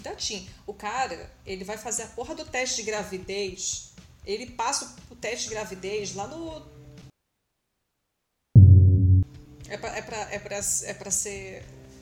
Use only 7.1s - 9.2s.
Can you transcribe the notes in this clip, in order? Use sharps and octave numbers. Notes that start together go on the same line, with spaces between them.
F#2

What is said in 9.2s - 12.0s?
É pra, é pra, é pra, é pra ser